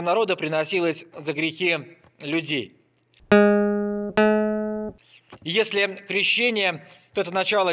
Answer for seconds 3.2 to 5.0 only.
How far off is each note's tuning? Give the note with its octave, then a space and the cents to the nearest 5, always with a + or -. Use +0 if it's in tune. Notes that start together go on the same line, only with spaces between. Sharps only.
G#3 -20
G#3 +45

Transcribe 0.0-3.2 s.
народа приносилась за грехи людей.